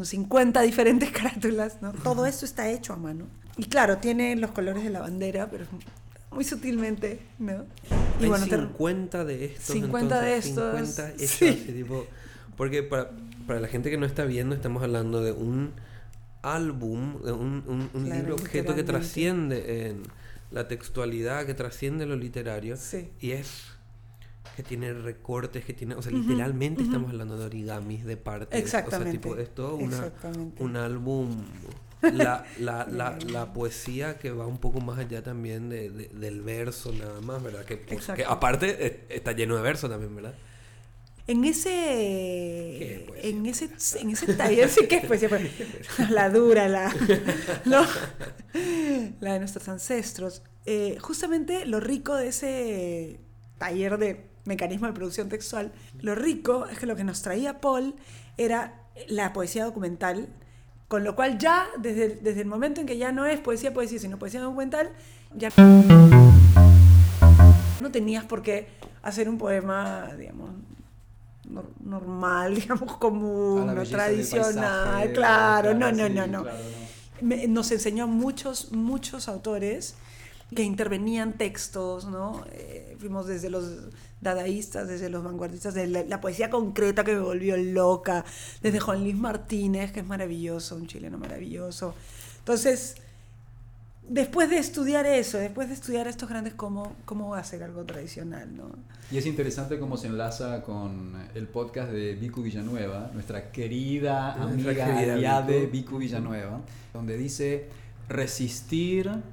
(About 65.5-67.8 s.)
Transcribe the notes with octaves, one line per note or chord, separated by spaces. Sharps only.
G3
E3
B2
E2
F2
F2
E2
F2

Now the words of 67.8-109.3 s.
no tenías por qué hacer un poema, digamos, normal, digamos, común, no tradicional, claro, no, no, no, no. nos enseñó muchos, muchos autores que intervenían textos, ¿no? Eh, fuimos desde los dadaístas, desde los vanguardistas, de la, la poesía concreta que me volvió loca, desde Juan Luis Martínez, que es maravilloso, un chileno maravilloso. Entonces, después de estudiar eso, después de estudiar estos grandes, ¿cómo, cómo hacer algo tradicional, no? Y es interesante cómo se enlaza con el podcast de Vicu Villanueva, nuestra querida Nuestra amiga querida aliade Vicu. Vicu Villanueva, donde dice resistir